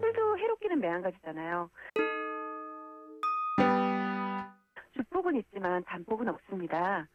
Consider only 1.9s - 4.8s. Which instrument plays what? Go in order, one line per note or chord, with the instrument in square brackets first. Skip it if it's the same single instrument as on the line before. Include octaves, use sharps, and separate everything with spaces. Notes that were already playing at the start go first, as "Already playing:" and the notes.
[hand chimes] D#4 A4
D#6
[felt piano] G3 B3